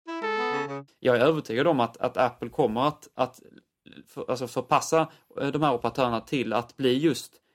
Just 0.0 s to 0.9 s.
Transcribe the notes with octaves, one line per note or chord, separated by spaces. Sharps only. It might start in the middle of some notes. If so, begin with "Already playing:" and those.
E4
G#3 A4
B3
C#3
C#3